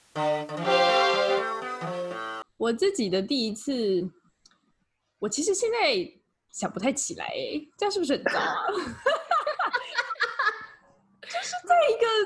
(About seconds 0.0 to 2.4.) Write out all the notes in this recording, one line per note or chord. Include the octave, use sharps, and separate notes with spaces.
D3
D3
E3
F3 G4 C5 F5
A3
G3
B3
A3
B3
E3
F3
A2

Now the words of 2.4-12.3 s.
我自己的第一次，我其实现在想不太起来、哎，这样是不是很糟啊？就是在一个